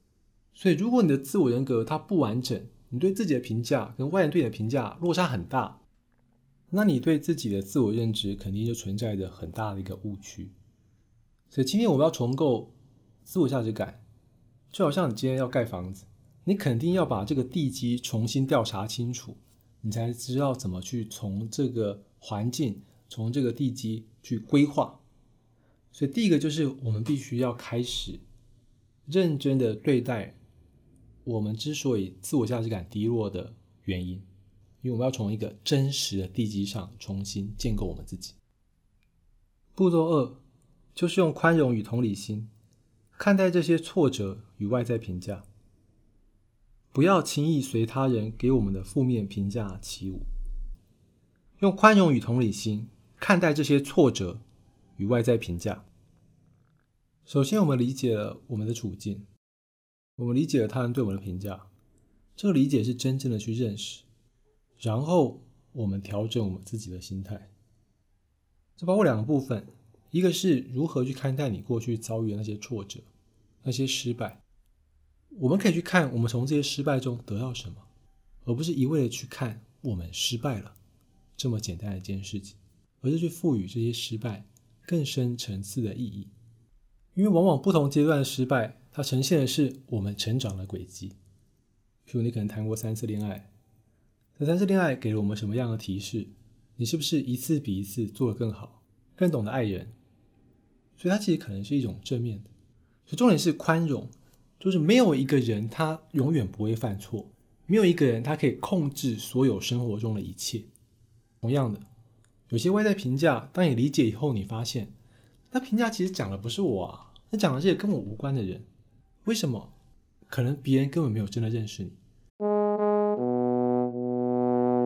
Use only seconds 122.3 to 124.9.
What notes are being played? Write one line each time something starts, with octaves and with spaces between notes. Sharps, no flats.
G#3
G#3
B2
B2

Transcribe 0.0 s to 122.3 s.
所以，如果你的自我人格它不完整，你对自己的评价跟外人对你的评价落差很大，那你对自己的自我认知肯定就存在着很大的一个误区。所以，今天我们要重构自我价值感，就好像你今天要盖房子，你肯定要把这个地基重新调查清楚，你才知道怎么去从这个环境、从这个地基去规划。所以，第一个就是我们必须要开始认真的对待我们之所以自我价值感低落的原因，因为我们要从一个真实的地基上重新建构我们自己。步骤二就是用宽容与同理心看待这些挫折与外在评价，不要轻易随他人给我们的负面评价起舞。用宽容与同理心看待这些挫折。与外在评价。首先，我们理解了我们的处境，我们理解了他人对我们的评价。这个理解是真正的去认识，然后我们调整我们自己的心态。这包括两个部分：一个是如何去看待你过去遭遇的那些挫折、那些失败。我们可以去看我们从这些失败中得到什么，而不是一味的去看我们失败了这么简单的一件事情，而是去赋予这些失败。更深层次的意义，因为往往不同阶段的失败，它呈现的是我们成长的轨迹。譬如你可能谈过三次恋爱，这三次恋爱给了我们什么样的提示？你是不是一次比一次做得更好，更懂得爱人？所以它其实可能是一种正面的。所以重点是宽容，就是没有一个人他永远不会犯错，没有一个人他可以控制所有生活中的一切。同样的。有些外在评价，当你理解以后，你发现那评价其实讲的不是我啊，那讲的是跟我无关的人。为什么？可能别人根本没有真的认识你。